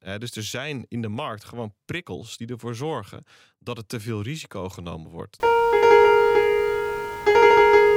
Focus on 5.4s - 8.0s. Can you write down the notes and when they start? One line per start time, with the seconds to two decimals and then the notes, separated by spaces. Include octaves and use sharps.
5.43 A#4
5.73 G#4
5.83 A#4
5.91 G#4
6.04 A#4
6.35 G#4
7.26 G#4
7.35 A#4
7.42 G#4
7.50 A#4
7.57 G#4
7.73 G#4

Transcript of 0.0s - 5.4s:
Dus er zijn in de markt gewoon prikkels die ervoor zorgen dat er te veel risico genomen wordt.